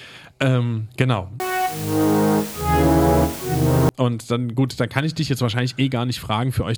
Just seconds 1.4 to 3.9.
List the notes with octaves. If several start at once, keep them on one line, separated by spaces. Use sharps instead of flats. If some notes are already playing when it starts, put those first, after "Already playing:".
Already playing: F#4
G#2 D#3
D#2 C#3 E3 G#4
E2 C3 D#3 F#4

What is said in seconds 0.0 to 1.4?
Ähm, genau.